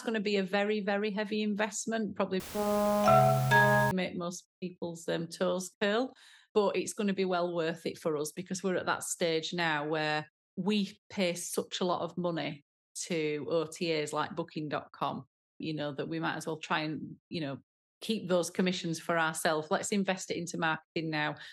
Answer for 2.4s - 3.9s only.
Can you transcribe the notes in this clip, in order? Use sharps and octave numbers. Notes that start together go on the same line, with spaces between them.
G#3
C3 E5 F#5
G#3 A#5 G#6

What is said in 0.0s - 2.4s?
going to be a very, very heavy investment, probably